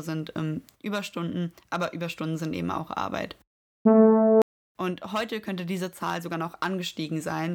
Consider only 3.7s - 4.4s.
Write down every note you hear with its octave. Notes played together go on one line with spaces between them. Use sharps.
A3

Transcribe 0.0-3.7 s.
sind ähm, Überstunden, aber Überstunden sind eben auch Arbeit.